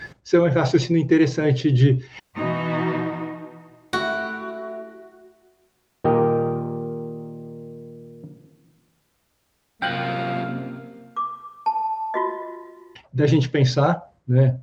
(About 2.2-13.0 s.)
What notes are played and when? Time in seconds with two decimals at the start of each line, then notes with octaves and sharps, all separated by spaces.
2.36 B2 E3 D#4 F#4
3.93 A3 E4 F#4 G4
6.04 A#2 D#3 G4 A#4 D#5 G5
9.82 F#2 C3 F3 A#3 F5 G5 F#6
11.16 D6
11.66 A5
12.14 F4 F#4 D#5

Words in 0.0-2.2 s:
Isso é um raciocínio interessante de